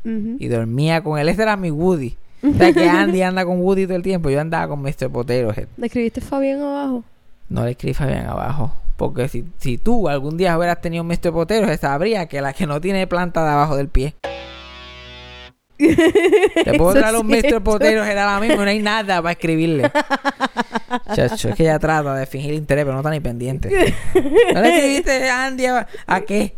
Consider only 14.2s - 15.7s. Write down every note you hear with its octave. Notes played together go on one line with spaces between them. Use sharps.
C2 B2 E3 C#5 G5